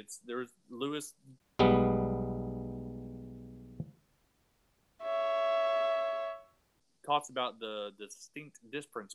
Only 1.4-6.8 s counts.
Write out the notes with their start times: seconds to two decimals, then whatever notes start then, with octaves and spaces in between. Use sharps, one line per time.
1.59 B1 G3 G#3 B3
5.03 C#5 E5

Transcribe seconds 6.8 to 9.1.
talks about the, the distinct difference